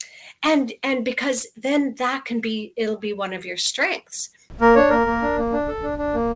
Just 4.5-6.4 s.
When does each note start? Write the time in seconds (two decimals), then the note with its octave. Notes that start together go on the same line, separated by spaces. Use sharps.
4.61 A#3 A#4
4.76 D4 C#5
4.90 A#3 A#4
5.07 A#3
5.22 D4
5.38 A#3
5.53 D4
5.68 A4
5.83 D4
5.98 D4
6.14 A#3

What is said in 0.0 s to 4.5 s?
and and because then that can be it'll be one of your strengths